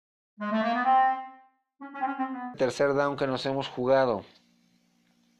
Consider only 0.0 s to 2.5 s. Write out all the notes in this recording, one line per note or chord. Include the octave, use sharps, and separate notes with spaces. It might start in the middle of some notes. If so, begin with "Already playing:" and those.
G#3
A3
A#3
B3
C4
C#4
C#4
C4
C#4
C4
B3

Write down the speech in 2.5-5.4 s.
tercer down que nos hemos jugado?